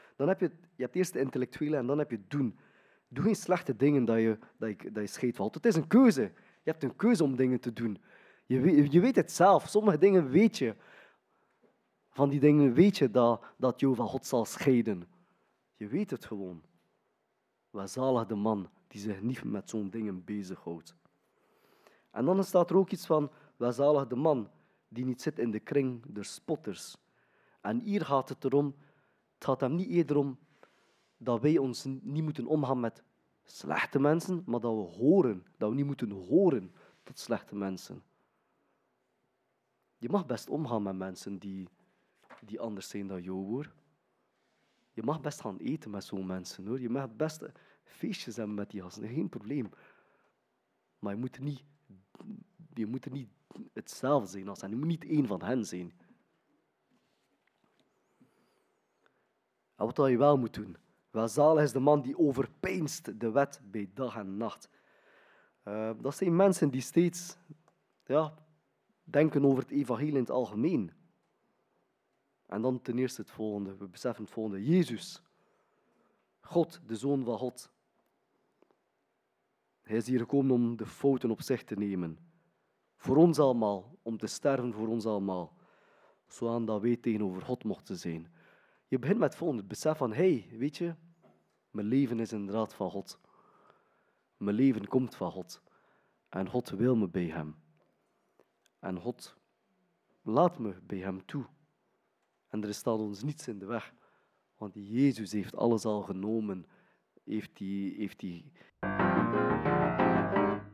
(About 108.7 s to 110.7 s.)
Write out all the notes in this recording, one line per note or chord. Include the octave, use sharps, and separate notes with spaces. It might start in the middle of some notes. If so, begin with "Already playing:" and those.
G1
G2 F3 C4 F4
A#2
G#3 C4 F4
D#2
D3 F3 G#3
A#1
G#2 F3 C4 G4
G#1
G#2 G3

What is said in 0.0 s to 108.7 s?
dan heb je, je hebt eerst de intellectuele en dan heb je het doen. Doe geen slechte dingen dat je, dat je, dat je scheet valt. Het is een keuze. Je hebt een keuze om dingen te doen. Je weet, je weet het zelf. Sommige dingen weet je. Van die dingen weet je dat, dat jou van God zal scheiden. Je weet het gewoon. Welzalig de man die zich niet met zo'n dingen bezighoudt. En dan staat er ook iets van, welzalig de man die niet zit in de kring der spotters. En hier gaat het erom, het gaat hem niet eerder om dat wij ons niet moeten omgaan met slechte mensen, maar dat we horen, dat we niet moeten horen tot slechte mensen. Je mag best omgaan met mensen die, die anders zijn dan jou, hoor. Je mag best gaan eten met zo'n mensen, hoor. Je mag best feestjes hebben met die gasten, geen probleem. Maar je moet er niet, je moet er niet hetzelfde zijn als hen. Je moet niet één van hen zijn. En wat je wel moet doen. Welzalig is de man die overpeinst de wet bij dag en nacht. Eh, dat zijn mensen die steeds ja, denken over het evangelie in het algemeen. En dan ten eerste het volgende. We beseffen het volgende. Jezus, God, de Zoon van God. Hij is hier gekomen om de fouten op zich te nemen. Voor ons allemaal, om te sterven voor ons allemaal. Zodat dat wij tegenover God mochten zijn. Je begint met het volgende, het besef van, hé, hey, weet je, mijn leven is inderdaad van God. Mijn leven komt van God. En God wil me bij Hem. En God laat me bij Hem toe. En er staat ons niets in de weg. Want Jezus heeft alles al genomen, heeft die, heeft die